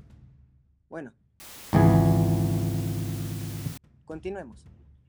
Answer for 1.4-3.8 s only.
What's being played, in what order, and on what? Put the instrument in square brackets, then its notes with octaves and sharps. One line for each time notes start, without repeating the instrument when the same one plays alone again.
[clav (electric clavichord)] G#1 C#2 E3 G#4